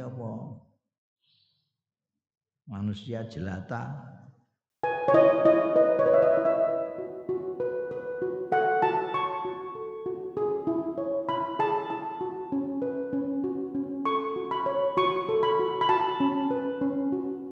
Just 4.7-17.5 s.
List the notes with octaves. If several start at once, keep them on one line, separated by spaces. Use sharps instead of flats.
B4 G#5
C#5
E4 D#5
E4 D#5
B4 D#5
C#5
B4
E5
D#5
E4
E5
B4
F#4
F#4
B4
B4
F#4
A4 F#5
F#4 A5
C#5 C#6
F#4
A4
F#4
G#4
E4
C#5
E4 B5
G#4 A5
E4 A5
F#4
C#4
B4
C#4
F#4
C#4
A4 C#6
F#4
B5
C#5
F#4 C#6
A4
B5
F#4
B5
F#4 A5
C#4
B4
C#4
F#4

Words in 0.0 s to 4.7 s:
apa? Manusia jelata.